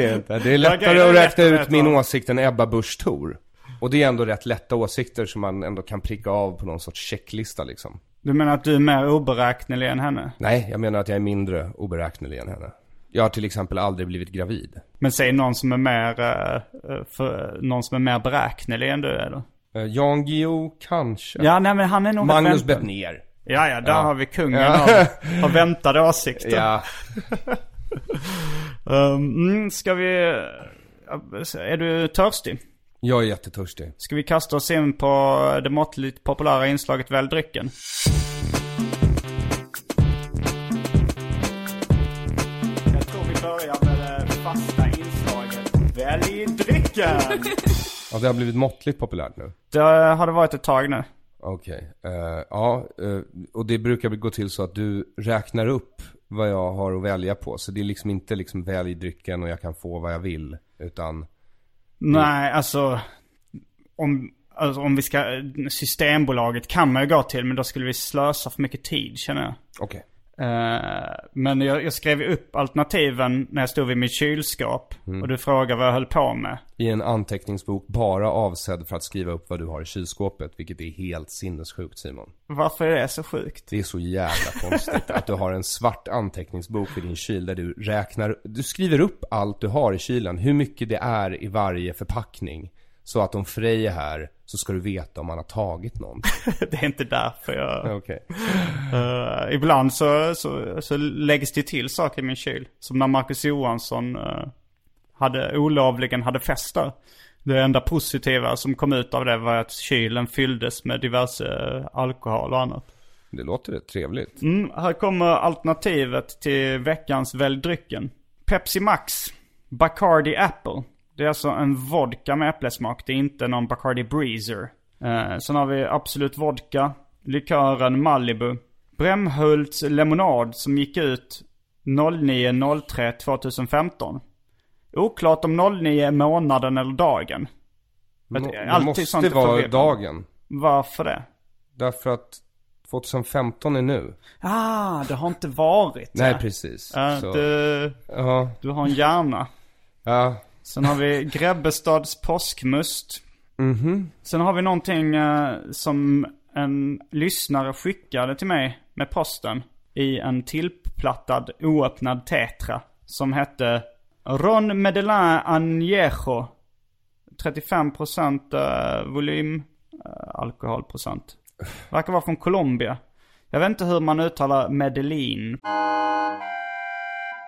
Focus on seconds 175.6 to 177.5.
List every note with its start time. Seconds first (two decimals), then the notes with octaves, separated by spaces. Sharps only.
175.65 G2 D#4 G#5 C6 F#6
176.40 F5 G5 B5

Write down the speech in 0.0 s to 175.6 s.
är inte. Det är lättare att räkna lättare ut att min åsikt än Ebba Busch Thor. Och det är ändå rätt lätta åsikter som man ändå kan pricka av på någon sorts checklista liksom. Du menar att du är mer oberäknelig än henne? Nej, jag menar att jag är mindre oberäknelig än henne. Jag har till exempel aldrig blivit gravid. Men säg någon som är mer, eh, eh, för, någon som är mer beräknelig än du är då? Eh, Jan Guillou kanske. Ja, nej men han är nog Magnus. Bettner. Ja, ja, där Ja. har vi kungen Ja. av, av väntade åsikter. Ja, Um, ska vi... Är du törstig? jag är jättetörstig. Ska vi kasta oss in på det måttligt populära inslaget Välj drycken? Jag tror vi börjar med det fasta inslaget Välj drycken! Ja, det har blivit måttligt populärt nu. Det har det varit ett tag nu. Okej. Eh, ja, eh, och det brukar gå till så att du räknar upp vad jag har att välja på. Så det är liksom inte liksom välj drycken och jag kan få vad jag vill. Utan, Nej, alltså om, alltså om vi ska... Systembolaget kan man ju gå till, men då skulle vi slösa för mycket tid känner jag. okej. Eh, men jag, jag skrev upp alternativen när jag stod vid mitt kylskåp. Mm. Och du frågade vad jag höll på med. I en anteckningsbok bara avsedd för att skriva upp vad du har i kylskåpet. Vilket är helt sinnessjukt Simon. Varför är det så sjukt? Det är så jävla konstigt att du har en svart anteckningsbok vid din kyl där du räknar, du skriver upp allt du har i kylen, hur mycket det är i varje förpackning. Så att om Frej är här så ska du veta om man har tagit någonting. det är inte därför jag... Okej. Eh, ibland så, så, så läggs det till saker i min kyl. Som när Marcus Johansson eh, hade, olovligen hade fest där. Det enda positiva som kom ut av det var att kylen fylldes med diverse eh, alkohol och annat. Det låter rätt trevligt. Mm, här kommer alternativet till veckans Välj drycken. Pepsi Max. Bacardi Apple. Det är alltså en vodka med äpplesmak. Det är inte någon Bacardi Breezer. Eh, sen har vi Absolut Vodka. Likören Malibu. Brämhults lemonad som gick ut 09.03 2015. Oklart om 09 är månaden eller dagen. Nå- det måste vara dagen. Varför det? Därför att 2015 är nu. Ah, det har inte varit. Nej, precis. Så, du, ja, du har en hjärna. ja. Sen har vi Grebbestads påskmust. Mhm. Sen har vi någonting eh, som en lyssnare skickade till mig med posten. I en tillplattad oöppnad tetra. Som hette Ron Medellin Añejo. 35% eh, volym eh, alkoholprocent. Verkar vara från Colombia. Jag vet inte hur man uttalar Medellin